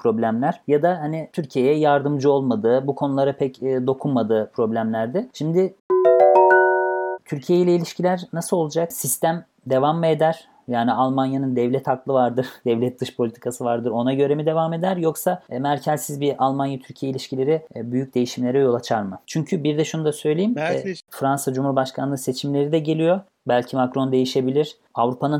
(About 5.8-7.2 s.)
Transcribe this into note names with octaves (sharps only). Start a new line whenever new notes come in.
F#4
B4 E5
D5 F#5
F#4 A#5
F#4 F#6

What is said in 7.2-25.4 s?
Türkiye ile ilişkiler nasıl olacak? Sistem devam mı eder? Yani Almanya'nın devlet aklı vardır, devlet dış politikası vardır. Ona göre mi devam eder yoksa e, Merkelsiz bir Almanya-Türkiye ilişkileri e, büyük değişimlere yol açar mı? Çünkü bir de şunu da söyleyeyim. Merkel... Fransa Cumhurbaşkanlığı seçimleri de geliyor. Belki Macron değişebilir. Avrupa'nın